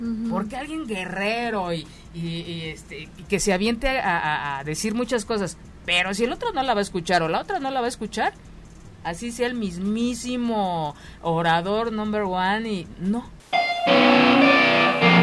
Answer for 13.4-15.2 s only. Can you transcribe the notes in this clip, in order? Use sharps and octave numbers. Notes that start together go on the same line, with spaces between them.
F5
B3 C#4
B3 D5
F2 A#3